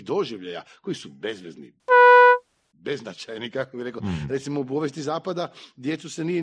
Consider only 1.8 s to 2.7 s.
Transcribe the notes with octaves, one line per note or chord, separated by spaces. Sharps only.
B4